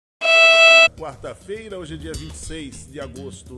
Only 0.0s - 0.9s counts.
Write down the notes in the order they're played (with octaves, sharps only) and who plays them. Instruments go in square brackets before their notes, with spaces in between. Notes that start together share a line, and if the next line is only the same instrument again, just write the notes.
[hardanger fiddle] E5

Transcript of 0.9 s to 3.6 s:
quarta-feira, hoje é dia 26 de agosto